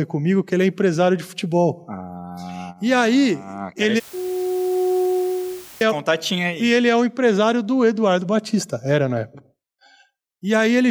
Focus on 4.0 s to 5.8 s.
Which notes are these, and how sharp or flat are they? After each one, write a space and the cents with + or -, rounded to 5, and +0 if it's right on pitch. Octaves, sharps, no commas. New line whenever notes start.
F#4 -20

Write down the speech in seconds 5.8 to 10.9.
é- aí. E ele é o empresário do Eduardo Batista, era na época. E aí ele